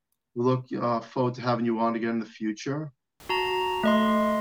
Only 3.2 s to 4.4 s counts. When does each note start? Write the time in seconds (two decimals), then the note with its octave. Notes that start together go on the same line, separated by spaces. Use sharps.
3.29 F#4 A5 A#5
3.84 A3 D#5 C6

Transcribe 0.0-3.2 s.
We look uh, forward to having you on again in the future.